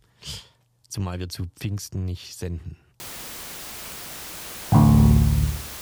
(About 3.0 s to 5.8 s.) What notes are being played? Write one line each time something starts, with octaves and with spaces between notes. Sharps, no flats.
A1 D2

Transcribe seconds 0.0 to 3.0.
Zumal wir zu Pfingsten nicht senden,